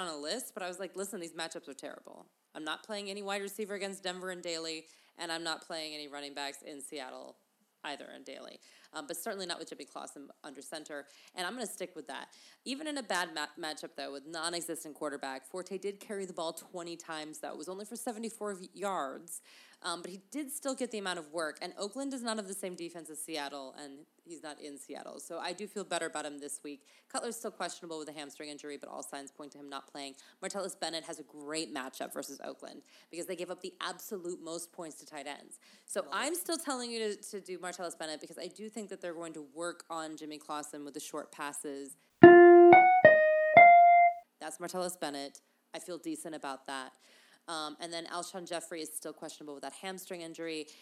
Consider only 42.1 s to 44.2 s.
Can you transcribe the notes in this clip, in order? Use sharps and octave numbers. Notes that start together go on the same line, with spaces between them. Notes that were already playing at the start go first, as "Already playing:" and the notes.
F4
F#5
D#5
F5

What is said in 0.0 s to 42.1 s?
on a list. But I was like, listen, these matchups are terrible. I'm not playing any wide receiver against Denver and Daly, and I'm not playing any running backs in Seattle either and daily, um, but certainly not with Jimmy Clausen under center. And I'm going to stick with that. Even in a bad ma- matchup, though, with non existent quarterback, Forte did carry the ball 20 times, though. It was only for 74 yards, um, but he did still get the amount of work. And Oakland does not have the same defense as Seattle, and he's not in Seattle. So I do feel better about him this week. Cutler's still questionable with a hamstring injury, but all signs point to him not playing. Martellus Bennett has a great matchup versus Oakland because they gave up the absolute most points to tight ends. So I'm still telling you to, to do Martellus Bennett because I do think that they're going to work on Jimmy Clausen with the short passes.